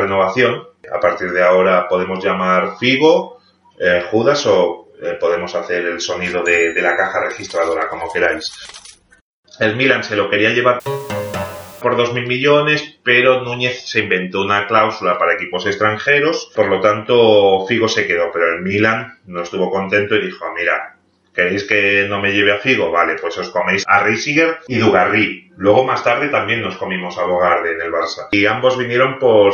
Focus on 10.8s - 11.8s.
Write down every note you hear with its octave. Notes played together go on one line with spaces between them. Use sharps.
C#3
G#2
F#2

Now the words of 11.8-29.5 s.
por 2.000 millones, pero Núñez se inventó una cláusula para equipos extranjeros, por lo tanto Figo se quedó, pero el Milan no estuvo contento y dijo, mira, ¿Queréis que no me lleve a Figo? Vale, pues os coméis a Reisiger y Dugarry. Luego más tarde también nos comimos a Bogarde en el Barça. Y ambos vinieron por